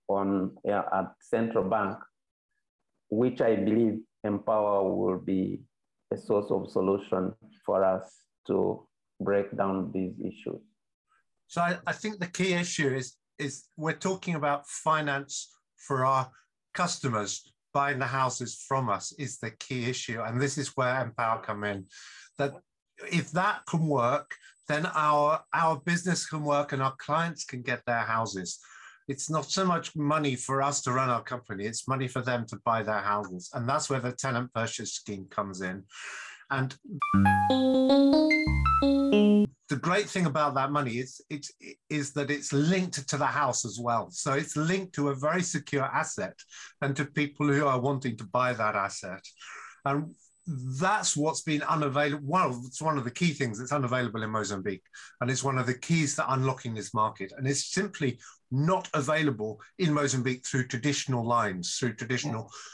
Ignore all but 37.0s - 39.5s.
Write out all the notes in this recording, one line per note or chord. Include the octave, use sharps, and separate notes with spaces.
D6
G2
G#5
C4
C4
C#4
D#4
C7
C#2
E6
C#4
G#3